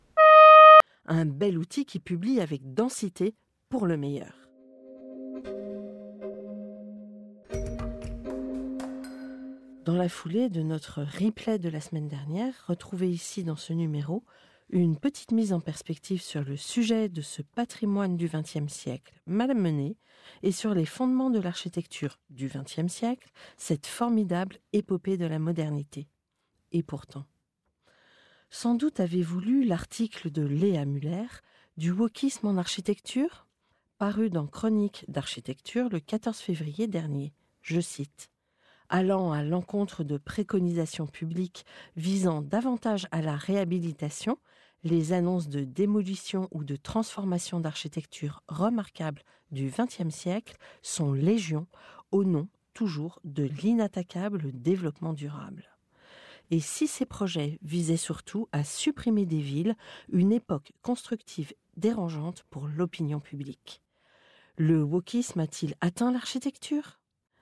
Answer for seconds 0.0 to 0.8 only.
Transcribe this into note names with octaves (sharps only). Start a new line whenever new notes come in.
D#5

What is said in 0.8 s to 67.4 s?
Un bel outil qui publie avec densité pour le meilleur. Dans la foulée de notre replay de la semaine dernière, retrouvez ici dans ce numéro une petite mise en perspective sur le sujet de ce patrimoine du XXe siècle mal mené et sur les fondements de l'architecture du XXe siècle, cette formidable épopée de la modernité. Et pourtant, sans doute avez-vous lu l'article de Léa Muller du wokisme en architecture, paru dans Chronique d'architecture le 14 février dernier. Je cite allant à l'encontre de préconisations publiques visant davantage à la réhabilitation, les annonces de démolition ou de transformation d'architecture remarquables du XXe siècle sont légion au nom toujours de l'inattaquable développement durable. Et si ces projets visaient surtout à supprimer des villes, une époque constructive dérangeante pour l'opinion publique. Le wokisme a-t-il atteint l'architecture?